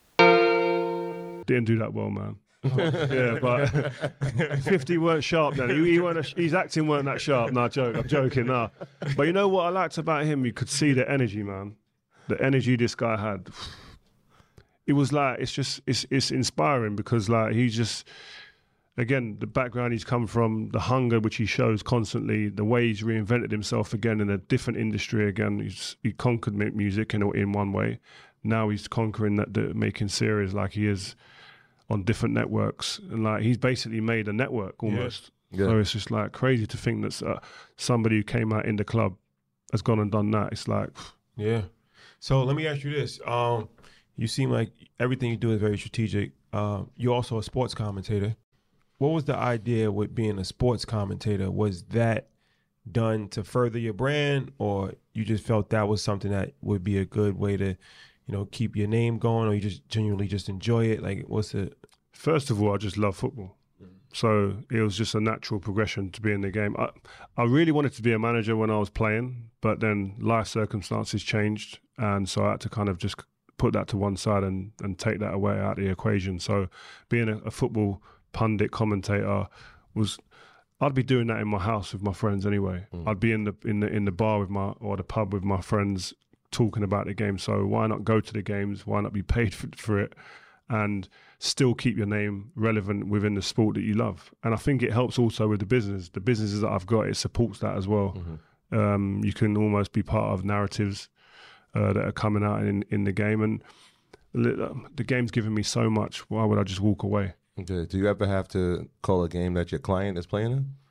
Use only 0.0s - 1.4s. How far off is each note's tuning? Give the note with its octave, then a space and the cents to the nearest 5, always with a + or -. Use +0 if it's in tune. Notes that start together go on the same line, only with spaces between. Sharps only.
F3 -15 A#4 -35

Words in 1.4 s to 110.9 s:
Didn't do that well, man. yeah, but fifty weren't sharp. Then he, he weren't. His acting weren't that sharp. No, joke. I'm joking. Nah. But you know what I liked about him? You could see the energy, man. The energy this guy had. It was like it's just it's it's inspiring because like he just again the background he's come from, the hunger which he shows constantly, the way he's reinvented himself again in a different industry again. He's he conquered music in in one way. Now he's conquering that the making series like he is on different networks, and like he's basically made a network almost. Yeah. So it's just like crazy to think that uh, somebody who came out in the club has gone and done that. It's like Yeah. So let me ask you this. Um, you seem like everything you do is very strategic. Uh, you're also a sports commentator. What was the idea with being a sports commentator? Was that done to further your brand, or you just felt that was something that would be a good way to, you know, keep your name going, or you just genuinely just enjoy it? Like, what's the First of all, I just love football. So it was just a natural progression to be in the game. I, I really wanted to be a manager when I was playing, but then life circumstances changed. And so I had to kind of just put that to one side and, and take that away out of the equation. So being a, a football pundit commentator was I'd be doing that in my house with my friends anyway. Mm. I'd be in the in the in the bar with my or the pub with my friends talking about the game. So why not go to the games? Why not be paid for, for it? and still keep your name relevant within the sport that you love. And I think it helps also with the business. The businesses that I've got, it supports that as well. Um, you can almost be part of narratives uh, that are coming out in, in the game. And the game's given me so much. Why would I just walk away? Okay. Do you ever have to call a game that your client is playing in?